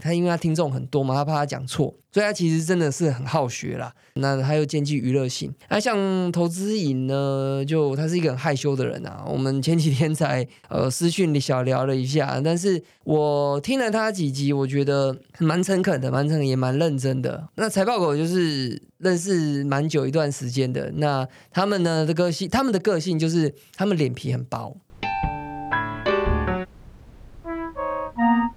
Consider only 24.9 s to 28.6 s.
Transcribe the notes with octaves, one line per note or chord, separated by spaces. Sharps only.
G5 A5
D3
A2 B5 G#6
G#3 F#4 G4 D5 A5
D2 A2
F#3
E4
D#4 C5 C#5
A#3 B3 A#5